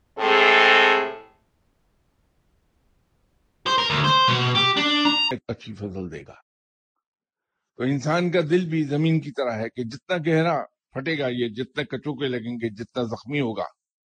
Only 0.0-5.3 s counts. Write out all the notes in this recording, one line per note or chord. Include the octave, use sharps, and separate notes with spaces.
A2 C3 G#3 C4 G#4 A4
C5
A#4
D2
C5
B2
G4
D4
A#5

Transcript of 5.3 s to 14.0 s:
ہی اچھی فضل دے گا۔ تو انسان کا دل بھی زمین کی طرح ہے کہ جتنا گہرا پھٹے گا یہ، جتنے کچوکے لگیں گے، جتنا زخمی ہوگا،